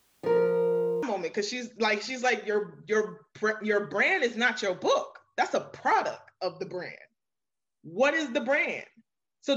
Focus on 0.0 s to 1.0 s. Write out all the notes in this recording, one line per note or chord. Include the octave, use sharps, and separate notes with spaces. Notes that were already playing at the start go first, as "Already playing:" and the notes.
F3 A#4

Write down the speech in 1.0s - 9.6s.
moment because she's like, she's like, your your your brand is not your book. That's a product of the brand. What is the brand? So